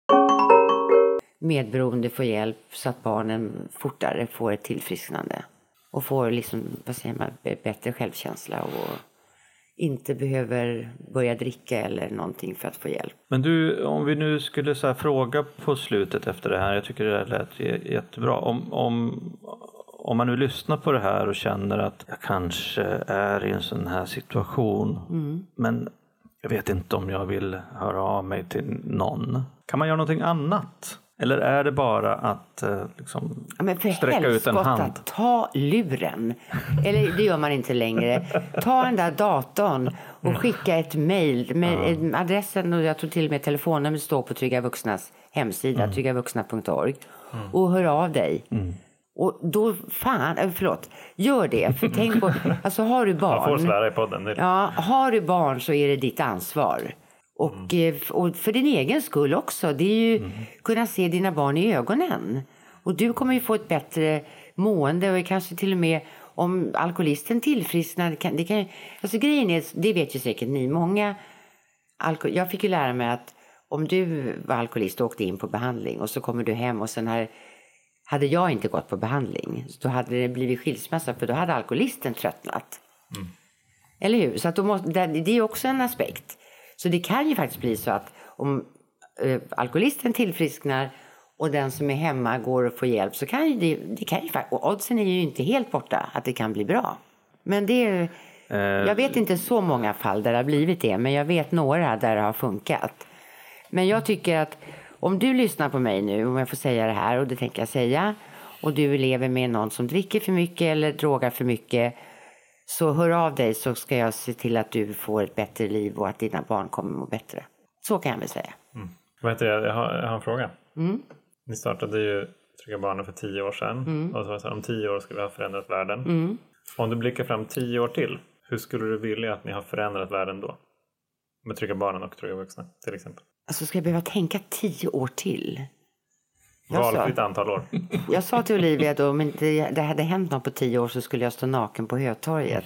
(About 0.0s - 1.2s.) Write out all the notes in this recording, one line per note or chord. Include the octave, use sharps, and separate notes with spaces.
C#4 G#4 C#5 C#6
C#6
B5
G4 A#4 C#5 A#5
C#6
G4 A#4 C#5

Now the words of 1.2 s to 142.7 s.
medberoende får hjälp så att barnen fortare får ett tillfrisknande. Och får liksom, vad säger man, bättre självkänsla och inte behöver börja dricka eller någonting för att få hjälp. Men du, om vi nu skulle så fråga på slutet efter det här, jag tycker det där lät jättebra. Om, om, om man nu lyssnar på det här och känner att jag kanske är i en sån här situation, men jag vet inte om jag vill höra av mig till någon. Kan man göra någonting annat? Eller är det bara att eh, liksom, Ja, sträcka ut en hand? ta luren. Eller det gör man inte längre. Ta den där datorn och skicka ett mejl. Med Adressen och jag tror till och med telefonnumret står på Trygga Vuxnas hemsida, Mm. tryggavuxna.org. Och hör av dig. Och då, fan, äh, förlåt, gör det. För tänk på, alltså har du barn. Man får svära i podden. Ja, har du barn så är det ditt ansvar. Och, eh, f- och för din egen skull också. Det är ju kunna se dina barn i ögonen. Och du kommer ju få ett bättre mående och kanske till och med om alkoholisten tillfrisknar. Kan, det kan, alltså grejen är, det vet ju säkert ni, många alko, Jag fick ju lära mig att om du var alkoholist och åkte in på behandling och så kommer du hem och sen här hade jag inte gått på behandling, då hade det blivit skilsmässa för då hade alkoholisten tröttnat. Eller hur? Så att då måste, det det är också en aspekt. Så det kan ju faktiskt bli så att om eh, alkoholisten tillfrisknar och den som är hemma går och får hjälp så kan ju det, det kan ju, fa- och oddsen är ju inte helt borta att det kan bli bra. Men det är, Eh, jag vet inte så många fall där det har blivit det, men jag vet några där det har funkat. Men jag tycker att om du lyssnar på mig nu, om jag får säga det här, och det tänker jag säga, och du lever med någon som dricker för mycket eller drogar för mycket, så hör av dig så ska jag se till att du får ett bättre liv och att dina barn kommer må bättre. Så kan jag väl säga. Vad heter det? Jag har, jag har en fråga. Ni startade ju Trygga Barnen för tio år sedan. Mm. Och så var det så här, om tio år ska vi ha förändrat världen. Om du blickar fram tio år till, hur skulle du vilja att ni har förändrat världen då? Med Trygga Barnen och Trygga Vuxna till exempel. Alltså ska jag behöva tänka tio år till? Jag sa- Valfritt antal år. Jag sa till Olivia då, om inte det hade hänt något på tio år så skulle jag stå naken på Hötorget.